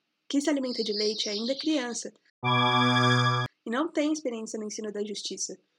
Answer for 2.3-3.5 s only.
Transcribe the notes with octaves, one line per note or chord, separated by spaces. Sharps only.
B2 D6 G#6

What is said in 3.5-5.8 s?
e não tem experiência no ensino da justiça,